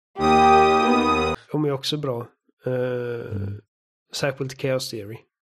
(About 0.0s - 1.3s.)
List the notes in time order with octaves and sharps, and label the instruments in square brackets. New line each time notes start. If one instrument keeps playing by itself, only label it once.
[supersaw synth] D#2 D#6 [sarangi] G4
[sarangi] B3